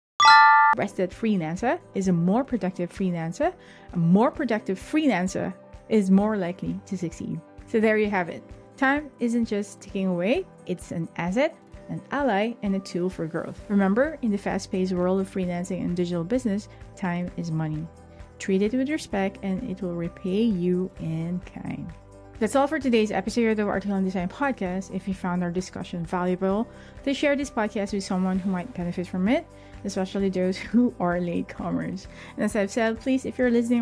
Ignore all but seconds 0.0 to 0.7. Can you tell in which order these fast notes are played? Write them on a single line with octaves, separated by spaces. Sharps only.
D6 B6 A5 F6 A6